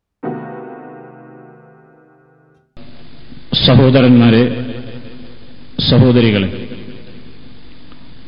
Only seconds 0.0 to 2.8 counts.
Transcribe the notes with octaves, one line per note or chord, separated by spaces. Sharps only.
C3 D#3 A3 B3 F4 F#4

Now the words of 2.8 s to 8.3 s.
സഹോദരന്മാരെ സഹോദരികളെ